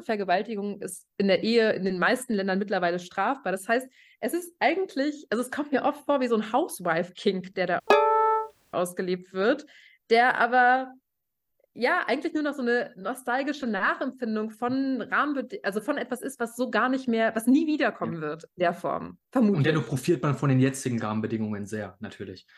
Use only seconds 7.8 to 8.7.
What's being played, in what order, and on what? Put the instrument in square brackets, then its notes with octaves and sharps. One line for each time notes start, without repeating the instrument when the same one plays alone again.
[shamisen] G#4 D5 [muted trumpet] A4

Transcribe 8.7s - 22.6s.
ausgelebt wird, der aber ja eigentlich nur noch so eine nostalgische Nachempfindung von Rahmenbedingungen, also von etwas ist, was so gar nicht mehr, was nie wiederkommen wird in der Form, vermutlich. Und dennoch profitiert man von den jetzigen Rahmenbedingungen sehr, natürlich.